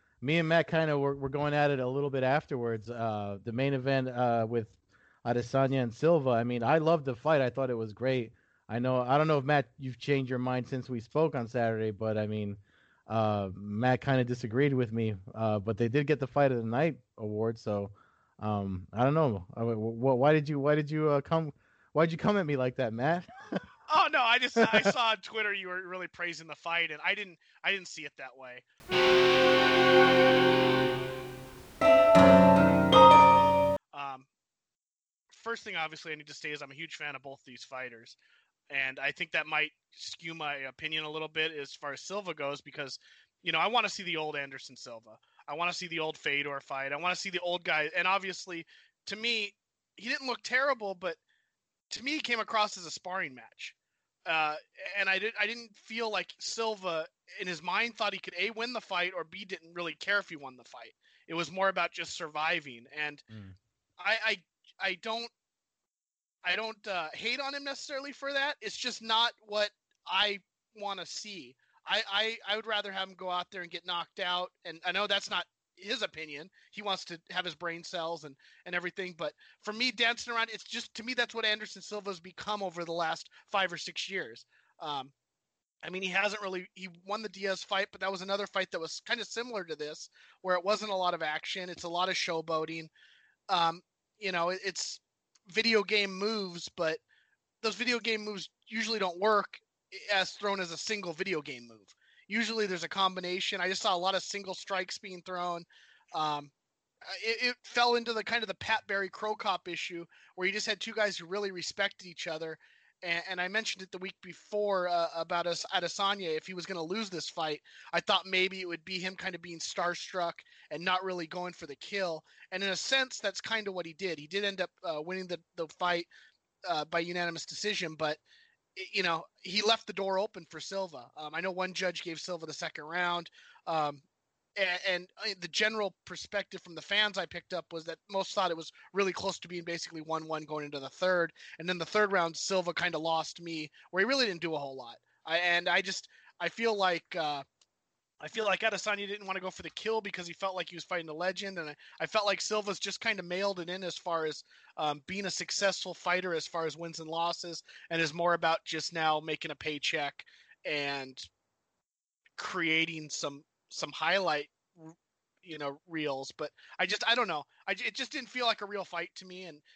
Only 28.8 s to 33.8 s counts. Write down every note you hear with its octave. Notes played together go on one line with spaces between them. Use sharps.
C3 F3 F#4 C5 G5
C4 D4 E5
F#2 C3 D4
D#3
C5 A#5 D#6 G7
D5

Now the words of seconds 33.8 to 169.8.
Um, first thing, obviously, I need to say is I'm a huge fan of both these fighters and I think that might skew my opinion a little bit as far as Silva goes because you know I want to see the old Anderson Silva. I want to see the old Fedor fight. I want to see the old guy. And obviously, to me, he didn't look terrible, but to me, came across as a sparring match. Uh, and I did I didn't feel like Silva in his mind thought he could a win the fight or b didn't really care if he won the fight. It was more about just surviving. And mm. I, I I don't I don't uh, hate on him necessarily for that. It's just not what I want to see. I, I I would rather have him go out there and get knocked out. And I know that's not his opinion. He wants to have his brain cells and and everything. But for me, dancing around, it's just to me that's what Anderson Silva's become over the last five or six years. Um, I mean, he hasn't really he won the Diaz fight, but that was another fight that was kind of similar to this, where it wasn't a lot of action. It's a lot of showboating. Um, you know, it, it's video game moves, but those video game moves usually don't work as thrown as a single video game move. Usually there's a combination. I just saw a lot of single strikes being thrown. Um, it, it, fell into the kind of the Pat Barry Cro Cop issue where you just had two guys who really respected each other and, and I mentioned it the week before uh, about us Adesanya. If he was going to lose this fight, I thought maybe it would be him kind of being starstruck and not really going for the kill. And in a sense, that's kind of what he did. He did end up uh, winning the the fight uh, by unanimous decision, but you know, he left the door open for Silva. Um, I know one judge gave Silva the second round. Um, and, and, uh, the general perspective from the fans I picked up was that most thought it was really close to being basically one-one going into the third, and then the third round Silva kind of lost me where he really didn't do a whole lot. I, and I just I feel like uh, I feel like Adesanya didn't want to go for the kill because he felt like he was fighting a legend, and I, I felt like Silva's just kind of mailed it in as far as um, being a successful fighter, as far as wins and losses, and is more about just now making a paycheck and creating some some highlight you know reels. But i just i don't know. I, it just didn't feel like a real fight to me and